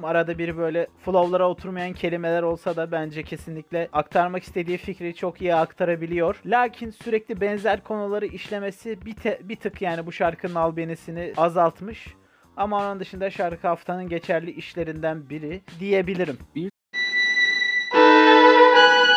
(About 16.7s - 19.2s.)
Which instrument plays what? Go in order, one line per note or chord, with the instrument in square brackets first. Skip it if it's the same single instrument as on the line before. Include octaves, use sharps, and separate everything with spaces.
[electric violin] B6
[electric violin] D#4 A4 [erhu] B4
[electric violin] G#5 F#6